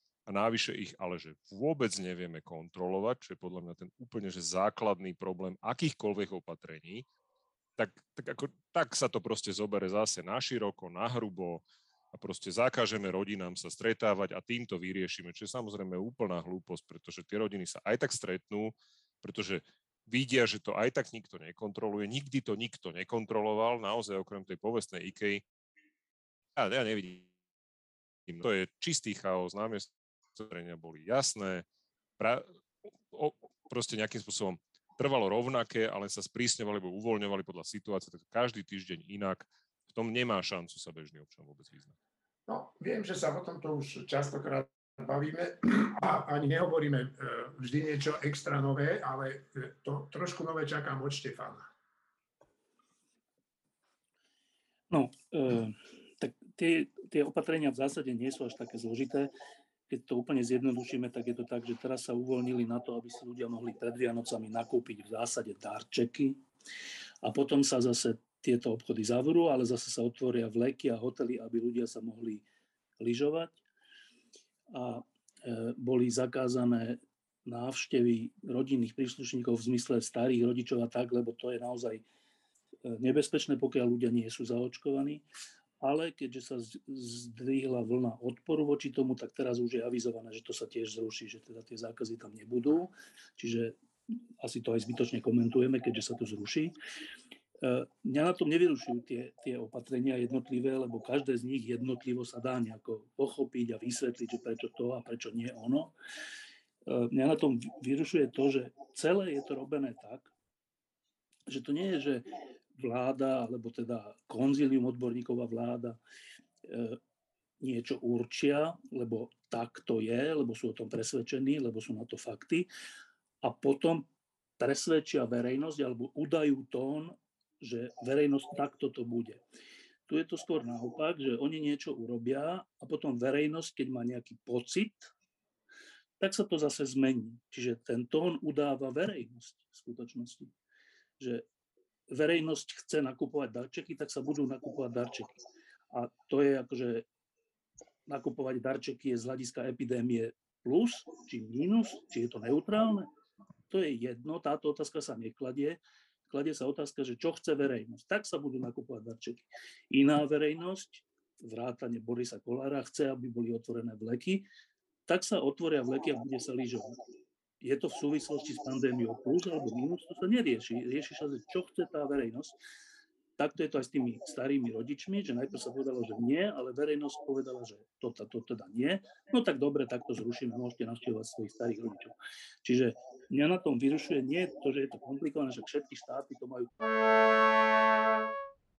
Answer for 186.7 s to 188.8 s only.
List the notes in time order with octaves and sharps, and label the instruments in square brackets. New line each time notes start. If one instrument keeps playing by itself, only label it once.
[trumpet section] A3 [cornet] C#5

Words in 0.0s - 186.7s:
a návyše ich ale že vôbec nevieme kontrolovať, čo je podľa mňa ten úplne že základný problém akýchkoľvek opatrení, tak, tak, ako, tak sa to proste zobere zase na široko, na hrubo a proste zakážeme rodinám sa stretávať a týmto vyriešime, čo je samozrejme úplná hlúposť, pretože tie rodiny sa aj tak stretnú, pretože vidia, že to aj tak nikto nekontroluje. Nikdy to nikto nekontroloval, naozaj okrem tej povestnej IKEA. Ja, ja nevidím. To je čistý chaos, námiestrenia boli jasné, pra, o, proste nejakým spôsobom trvalo rovnaké, ale sa sprísňovali alebo uvoľňovali podľa situácie, tak každý týždeň inak. V tom nemá šancu sa bežný občan vôbec vyznať. No, viem, že sa o tomto už častokrát bavíme a ani nehovoríme e, vždy niečo extra nové, ale e, to trošku nové čakám od Štefana. No, e, tak tie, tie opatrenia v zásade nie sú až také zložité. Keď to úplne zjednodušíme, tak je to tak, že teraz sa uvoľnili na to, aby si ľudia mohli pred Vianocami nakúpiť v zásade darčeky a potom sa zase tieto obchody zavrú, ale zase sa otvoria vleky a hotely, aby ľudia sa mohli lyžovať a e, boli zakázané návštevy rodinných príslušníkov v zmysle starých rodičov a tak, lebo to je naozaj e, nebezpečné, pokiaľ ľudia nie sú zaočkovaní. Ale keďže sa zdvihla vlna odporu voči tomu, tak teraz už je avizované, že to sa tiež zruší, že teda tie zákazy tam nebudú. Čiže asi to aj zbytočne komentujeme, keďže sa to zruší. E, mňa na tom nevyrušujú tie, tie opatrenia jednotlivé, lebo každé z nich jednotlivo sa dá nejako pochopiť a vysvetliť, že prečo to a prečo nie ono. E, mňa na tom vyrušuje to, že celé je to robené tak, že to nie je, že vláda, alebo teda konzilium odborníkov a vláda e, niečo určia, lebo tak to je, lebo sú o tom presvedčení, lebo sú na to fakty a potom presvedčia verejnosť alebo udajú tón že verejnosť takto to bude. Tu je to skôr naopak, že oni niečo urobia a potom verejnosť, keď má nejaký pocit, tak sa to zase zmení. Čiže ten tón udáva verejnosť v skutočnosti. Že verejnosť chce nakupovať darčeky, tak sa budú nakupovať darčeky. A to je akože nakupovať darčeky je z hľadiska epidémie plus, či minus, či je to neutrálne. To je jedno, táto otázka sa nekladie kladie sa otázka, že čo chce verejnosť. Tak sa budú nakupovať darčeky. Iná verejnosť, vrátane Borisa Kolára, chce, aby boli otvorené vleky, tak sa otvoria vleky a bude sa lyžovať. Je to v súvislosti s pandémiou plus alebo minus, to sa nerieši. Rieši sa, čo chce tá verejnosť takto je to aj s tými starými rodičmi, že najprv sa povedalo, že nie, ale verejnosť povedala, že to, to, to teda nie. No tak dobre, tak to zrušíme, môžete navštevovať svojich starých rodičov. Čiže mňa na tom vyrušuje nie to, že je to komplikované, že všetky štáty to majú